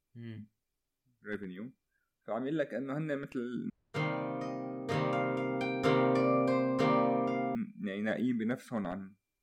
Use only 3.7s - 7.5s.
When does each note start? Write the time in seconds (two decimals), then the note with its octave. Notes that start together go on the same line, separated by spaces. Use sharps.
3.94 C3 D#3 G3 A#3 F5
4.41 D#5
4.89 C3 D#3 G3 A#3 D#5
5.13 F5
5.37 F5
5.61 G5
5.83 C3 D#3 G3 A#3 F5
6.15 D5
6.47 C5
6.79 C3 D#3 G3 A#3 D5
7.27 F5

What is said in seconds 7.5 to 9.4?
يعني نائيين بنفسهم عن